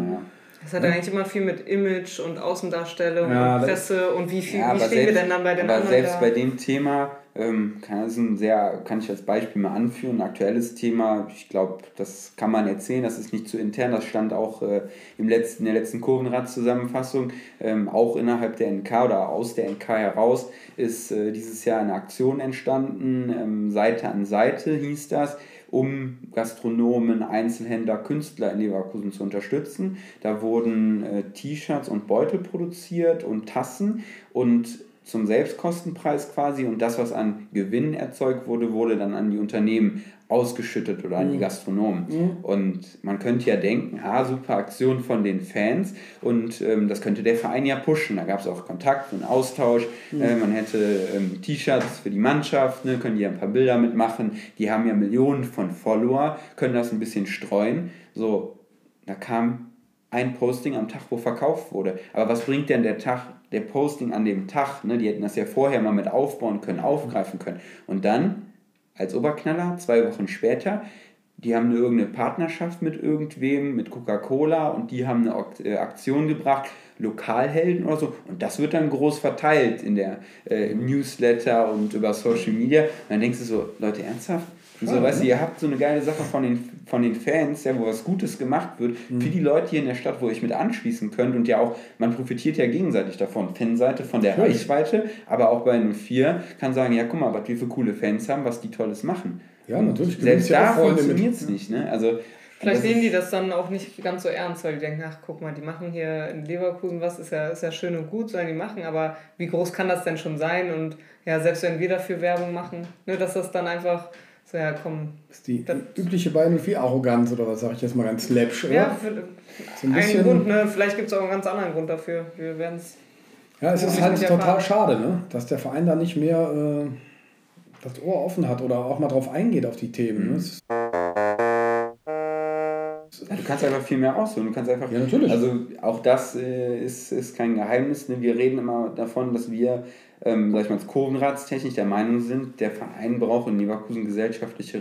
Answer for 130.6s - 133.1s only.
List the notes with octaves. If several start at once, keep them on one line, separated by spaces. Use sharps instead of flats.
A#2
F2
G#2
A#2
D#3